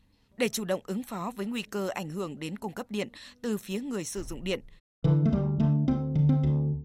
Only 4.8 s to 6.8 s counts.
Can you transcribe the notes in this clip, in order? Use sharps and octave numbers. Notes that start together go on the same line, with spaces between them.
D3 E3
A3
D2 G3
D3 A3
D2 C4
D3
C4
D2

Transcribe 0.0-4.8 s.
Để chủ động ứng phó với nguy cơ ảnh hưởng đến cung cấp điện từ phía người sử dụng điện,